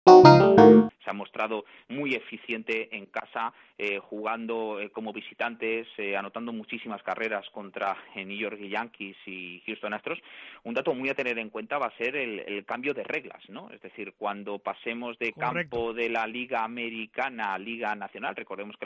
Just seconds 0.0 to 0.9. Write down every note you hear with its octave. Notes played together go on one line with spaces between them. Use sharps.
F#3 C4 D#4 F#4
C#2 F3 D#4 F5 D#6
G3 A3
A2 D#3 A#3 F#4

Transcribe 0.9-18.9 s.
Se ha mostrado muy eficiente en casa, eh, jugando eh, como visitantes, eh, anotando muchísimas carreras contra New York Yankees y Houston Astros. Un dato muy a tener en cuenta va a ser el, cambio de reglas, ¿no? Es decir, cuando pasemos de campo de la Liga Americana a Liga Nacional, recordemos que